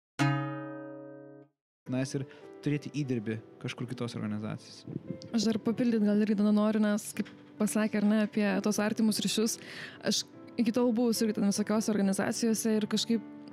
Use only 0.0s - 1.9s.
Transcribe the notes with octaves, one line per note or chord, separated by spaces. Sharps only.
C#3 D#4